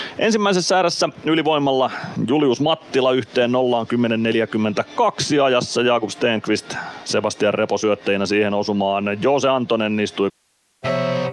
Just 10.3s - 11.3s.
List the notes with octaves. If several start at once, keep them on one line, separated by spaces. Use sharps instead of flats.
B1 C3 F3 B3 C5 C#5 E5